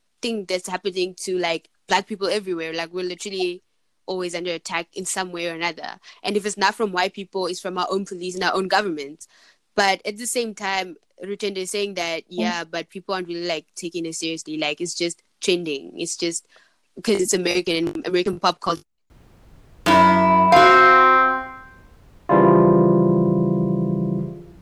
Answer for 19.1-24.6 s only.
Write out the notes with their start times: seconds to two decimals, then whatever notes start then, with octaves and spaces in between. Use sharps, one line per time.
19.86 F#2 E4
20.52 C4 F#4 F5
22.29 C#3 E3 F3 G3 E4 F4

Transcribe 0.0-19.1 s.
thing that's happening to like black people everywhere. Like we're literally always under attack in some way or another. And if it's not from white people, it's from our own police and our own government. But at the same time, Rutendo is saying that yeah, but people aren't really like taking it seriously. Like it's just trending. It's just because it's American and American pop culture,